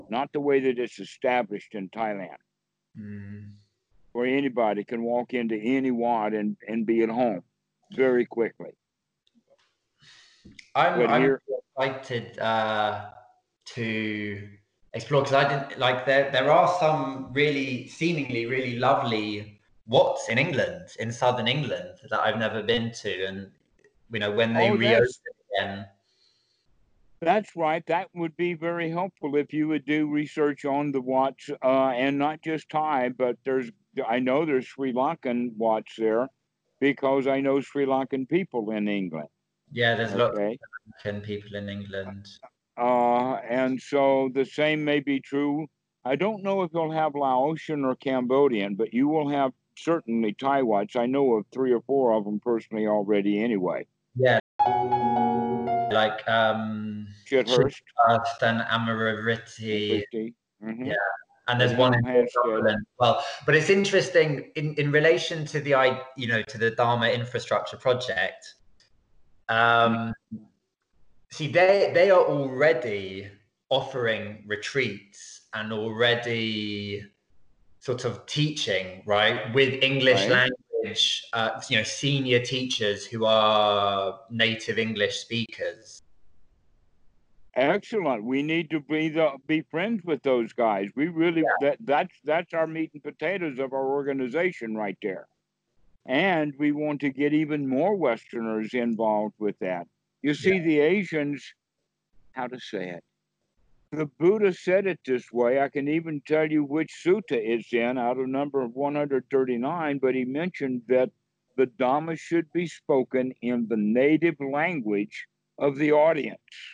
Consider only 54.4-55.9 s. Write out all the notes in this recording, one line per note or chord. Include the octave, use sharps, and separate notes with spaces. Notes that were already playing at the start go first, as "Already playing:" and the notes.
G#5
B2 F#5
B2
G#5
A#3
A#3 F#5
B2
B2
A#3 F5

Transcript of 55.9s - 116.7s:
like um, and Amaravati. Mhm. Yeah. and there's one in. Scotland well. But it's interesting in, in relation to the i- you know to the Dharma infrastructure project. Um, see, they they are already offering retreats and already sort of teaching right with English Right. language. Uh, you know, senior teachers who are native English speakers. Excellent. We need to be the, be friends with those guys. We really that that's that's our meat and potatoes of our organization right there. And we want to get even more Westerners involved with that. You see, the Asians, how to say it? The Buddha said it this way. I can even tell you which sutta it's in out of number 139, but he mentioned that the Dhamma should be spoken in the native language of the audience